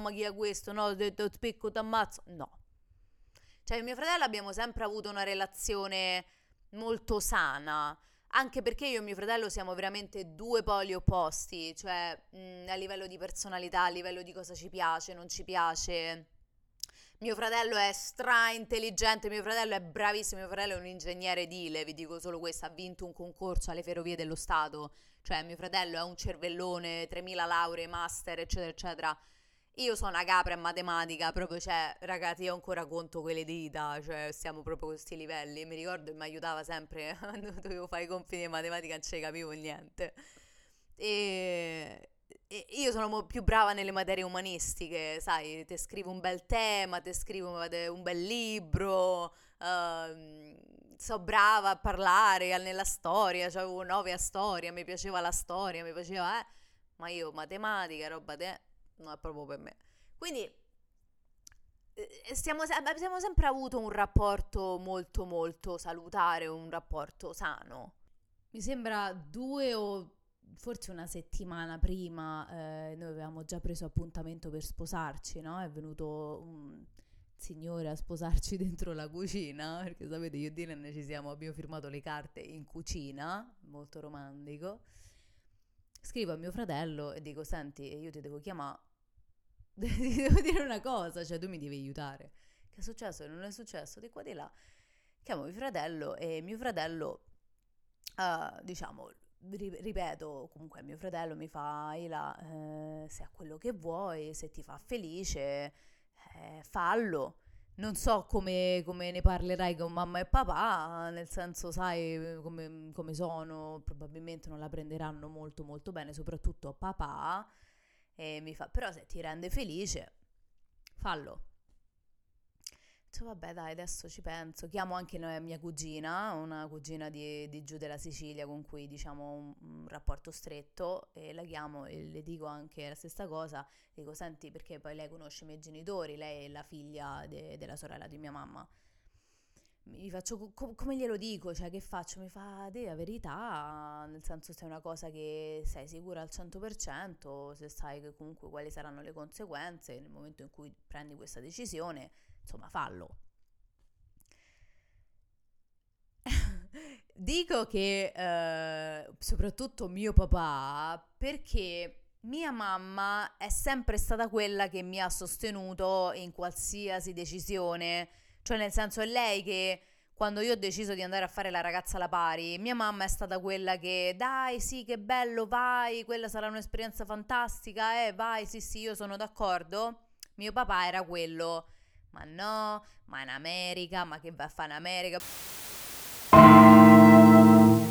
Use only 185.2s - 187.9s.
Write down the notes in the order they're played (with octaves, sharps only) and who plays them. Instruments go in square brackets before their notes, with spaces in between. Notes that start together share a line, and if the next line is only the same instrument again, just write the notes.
[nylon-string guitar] A2 D#3 [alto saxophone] E5 [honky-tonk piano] C6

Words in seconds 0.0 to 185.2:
ma chi è questo, no ti spicco, ti ammazzo, no. Cioè, mio fratello abbiamo sempre avuto una relazione molto sana. Anche perché io e mio fratello siamo veramente due poli opposti, cioè mh, a livello di personalità, a livello di cosa ci piace, non ci piace. Mio fratello è stra intelligente, mio fratello è bravissimo, mio fratello è un ingegnere edile, vi dico solo questo, ha vinto un concorso alle ferrovie dello Stato, cioè mio fratello è un cervellone, 3000 lauree, master, eccetera, eccetera. Io sono una capra in matematica, proprio, cioè, ragazzi, io ancora conto quelle dita, cioè, stiamo proprio a questi livelli. Mi ricordo che mi aiutava sempre quando dovevo fare i compiti di matematica, non ci capivo niente. E, e io sono più brava nelle materie umanistiche, sai, ti scrivo un bel tema, ti scrivo un bel libro, uh, so brava a parlare nella storia, avevo nove a storia, mi piaceva la storia, mi piaceva, eh, ma io matematica, roba te non è proprio per me. Quindi eh, stiamo, abbiamo sempre avuto un rapporto molto molto salutare, un rapporto sano. Mi sembra due o forse una settimana prima eh, noi avevamo già preso appuntamento per sposarci, no? È venuto un signore a sposarci dentro la cucina, perché sapete io e Dylan ci siamo, abbiamo firmato le carte in cucina, molto romantico. Scrivo a mio fratello e dico, senti, io ti devo chiamare, devo dire una cosa, cioè tu mi devi aiutare. Che è successo? Non è successo? Di qua di là. Chiamo mio fratello e mio fratello, uh, diciamo, ripeto, comunque mio fratello mi fa, Ila, eh, se è quello che vuoi, se ti fa felice, eh, fallo. Non so come, come, ne parlerai con mamma e papà, nel senso sai come, come, sono, probabilmente non la prenderanno molto molto bene, soprattutto papà. E mi fa, però se ti rende felice, fallo. Cioè, vabbè, dai, adesso ci penso. Chiamo anche mia cugina, una cugina di, di giù della Sicilia con cui diciamo un, un, rapporto stretto e la chiamo e le dico anche la stessa cosa. Dico, senti, perché poi lei conosce i miei genitori, lei è la figlia de, della sorella di mia mamma. Mi faccio, co- come glielo dico? Cioè, che faccio? Mi fa, la verità, nel senso se è una cosa che sei sicura al 100%, se sai che comunque quali saranno le conseguenze nel momento in cui prendi questa decisione insomma, fallo. Dico che eh, soprattutto mio papà, perché mia mamma è sempre stata quella che mi ha sostenuto in qualsiasi decisione, cioè nel senso è lei che quando io ho deciso di andare a fare la ragazza alla pari, mia mamma è stata quella che dai sì che bello, vai, quella sarà un'esperienza fantastica, eh vai, sì sì io sono d'accordo. Mio papà era quello ma no, ma in America, ma che va a fare in America?